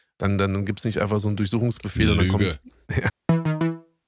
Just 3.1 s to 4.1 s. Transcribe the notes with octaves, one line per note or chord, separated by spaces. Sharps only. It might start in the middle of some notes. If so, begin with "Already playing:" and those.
E3
D#3
E3